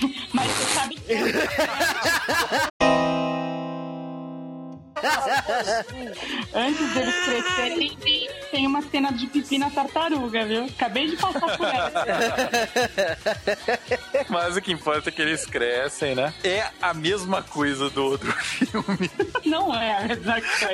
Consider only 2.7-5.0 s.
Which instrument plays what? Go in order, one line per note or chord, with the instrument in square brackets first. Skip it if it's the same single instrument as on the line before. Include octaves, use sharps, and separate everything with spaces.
[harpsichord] E3 C4 D#5